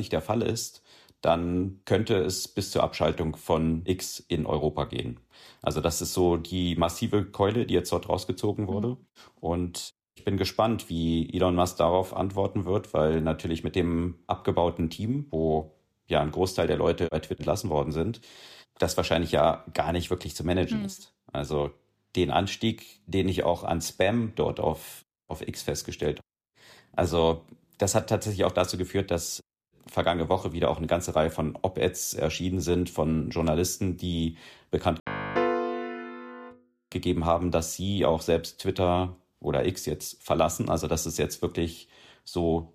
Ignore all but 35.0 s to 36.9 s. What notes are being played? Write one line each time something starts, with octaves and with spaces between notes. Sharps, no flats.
G1
B3 F4 A4 B4